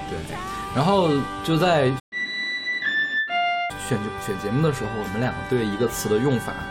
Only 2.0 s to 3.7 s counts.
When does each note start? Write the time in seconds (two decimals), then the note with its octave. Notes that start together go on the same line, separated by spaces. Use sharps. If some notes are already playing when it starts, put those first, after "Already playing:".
2.14 B6
2.84 A6
3.29 F5